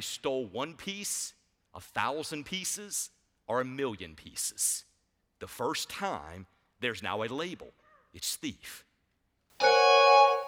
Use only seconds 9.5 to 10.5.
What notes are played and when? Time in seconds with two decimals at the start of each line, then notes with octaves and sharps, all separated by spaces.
9.62 A#4 C5 C#5 F#5 G#5 F#6 C#7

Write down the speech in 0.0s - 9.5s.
stole one piece, a thousand pieces, are a million pieces. The first time, there's now a label it's thief.